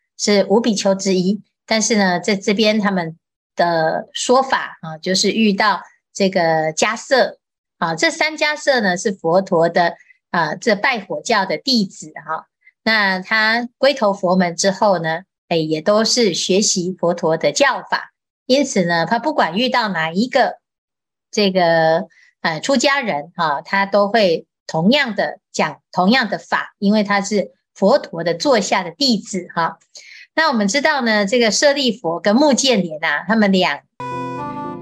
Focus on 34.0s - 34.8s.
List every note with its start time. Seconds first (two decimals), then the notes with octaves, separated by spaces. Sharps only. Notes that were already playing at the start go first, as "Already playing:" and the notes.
Already playing: C3 B4
34.11 F3 C4 F4
34.37 G#1 D4
34.55 D4
34.64 F3